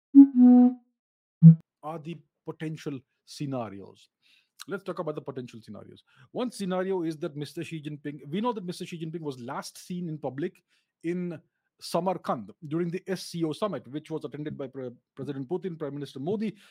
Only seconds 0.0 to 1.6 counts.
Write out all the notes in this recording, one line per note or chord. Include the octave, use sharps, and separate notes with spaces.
C#4
B3
E3